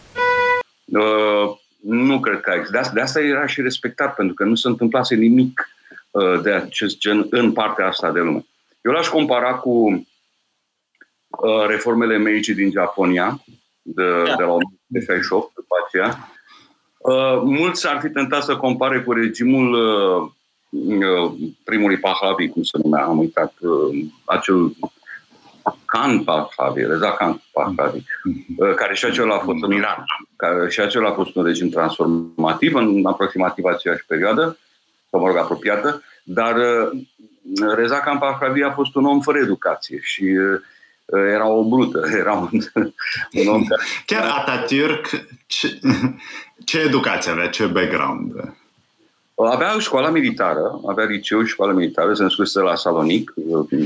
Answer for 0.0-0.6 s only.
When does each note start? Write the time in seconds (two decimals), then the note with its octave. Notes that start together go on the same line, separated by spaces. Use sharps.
0.17 B4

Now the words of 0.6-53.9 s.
Uh, nu cred că există. De asta, de asta era și respectat, pentru că nu se întâmplase nimic uh, de acest gen în partea asta de lume. Eu l-aș compara cu Uh, reformele medice din Japonia, de, da. de la 1968, după aceea. Uh, mulți ar fi tentat să compare cu regimul uh, primului Pahlavi, cum se numea, am uitat, acel Khan Pahlavi, Reza Khan Pahlavi, care și acela a fost în Iran, care și acela a fost un regim transformativ în aproximativ aceeași perioadă, sau mă rog, apropiată, dar Reza Khan Pahlavi a fost un om fără educație și era o brută, era un, un om care... Chiar Atatürk, ce, ce educație avea, ce background? Avea școala militară, avea liceu și școala militară, se născuse la Salonic,